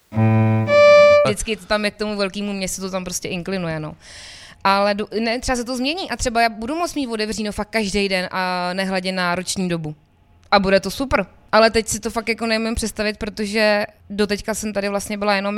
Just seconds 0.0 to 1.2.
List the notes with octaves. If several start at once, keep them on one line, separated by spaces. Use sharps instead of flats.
A2
D5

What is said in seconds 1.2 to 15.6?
vždycky to tam je k tomu velkému městu, to tam prostě inklinuje, no. Ale ne, třeba se to změní a třeba já budu moct mít otevříno fakt každý den a nehledě na roční dobu. A bude to super. Ale teď si to fakt jako neumím představit, protože doteďka jsem tady vlastně byla jenom